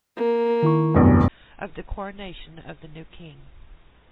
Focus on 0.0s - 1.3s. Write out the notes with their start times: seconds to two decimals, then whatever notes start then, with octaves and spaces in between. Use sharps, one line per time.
0.16 A#3
0.63 D#3 E4 C#6
0.95 F1 B1 G2